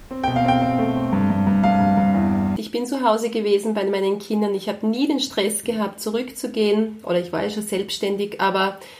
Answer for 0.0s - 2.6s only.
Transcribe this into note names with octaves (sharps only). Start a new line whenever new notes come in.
C4
G5
B2
F5
C4 G5
C4
A3
C4
G2
G2
G2
G2 F5
G2
G2
E2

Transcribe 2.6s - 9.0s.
Ich bin zu Hause gewesen bei meinen Kindern. Ich habe nie den Stress gehabt, zurückzugehen. Oder ich war ja schon selbstständig, aber